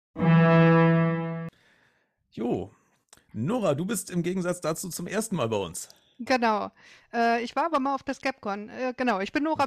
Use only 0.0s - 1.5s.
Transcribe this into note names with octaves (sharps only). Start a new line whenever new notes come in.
E3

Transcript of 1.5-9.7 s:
jo. Nora, du bist im Gegensatz dazu zum ersten Mal bei uns. Genau. Äh, ich war aber mal auf der Skepcon. Äh, genau, ich bin Nora